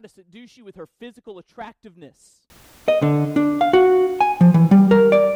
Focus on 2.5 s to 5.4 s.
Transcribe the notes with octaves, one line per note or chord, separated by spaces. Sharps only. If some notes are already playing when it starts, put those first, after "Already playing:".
D#5
D3
D4
F5
F#4
G#5
F3
E3
G3
A#4
D5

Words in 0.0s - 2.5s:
to seduce you with her physical attractiveness.